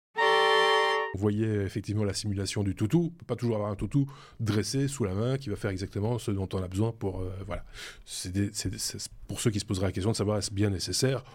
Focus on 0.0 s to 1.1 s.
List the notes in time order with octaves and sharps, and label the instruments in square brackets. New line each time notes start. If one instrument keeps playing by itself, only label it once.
[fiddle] G4 C6 [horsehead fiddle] A4 [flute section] D5 G5 C#6 [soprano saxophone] A#5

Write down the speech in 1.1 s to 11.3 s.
voyait effectivement la simulation du toutou. On peut pas toujours avoir un toutou dressé sous la main qui va faire exactement ce dont on a besoin pour voilà. C'est pour ceux qui se poseraient la question de savoir est-ce bien nécessaire?